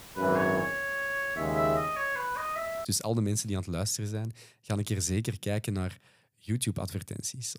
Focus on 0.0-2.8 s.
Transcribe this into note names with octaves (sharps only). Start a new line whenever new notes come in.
G#1 F#2 E3 B4
C#5
C#5
D#2 C#3 G#3 E5
E5
D#5
C#5
B4
D#5
E5